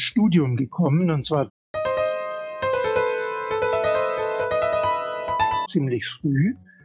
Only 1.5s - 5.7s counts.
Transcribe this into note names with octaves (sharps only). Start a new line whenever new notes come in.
D#5
C5
D#5
C5
B4
A4
B4
A4
B4
E5
D#5
C5
A4
B4
D#5
E5
D#5
B5
B5
A5
B5